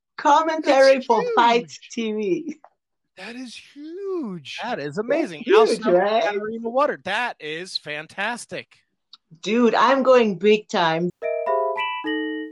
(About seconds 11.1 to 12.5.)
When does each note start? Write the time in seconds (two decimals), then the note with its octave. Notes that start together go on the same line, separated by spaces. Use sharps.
11.22 A#4 D#5 E5 D7
11.46 G4 G#4 C5 E5 F5 B5
11.76 A5 B5 B6 D7 E7 F#7
12.04 D#4 A4 A#6 F#7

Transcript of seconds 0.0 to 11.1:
commentary for. FITE TV. That is huge. That is amazing. huge, Outside right? Katarina Water. That is fantastic. Dude, I'm going big time.